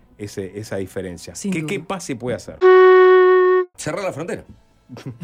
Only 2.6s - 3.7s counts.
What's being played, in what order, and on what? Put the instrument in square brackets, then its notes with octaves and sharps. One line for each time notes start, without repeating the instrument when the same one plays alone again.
[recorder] F#4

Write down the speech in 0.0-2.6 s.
ese- esa diferencia. Sin ¿Qué, duda. ¿Qué más se puede hacer?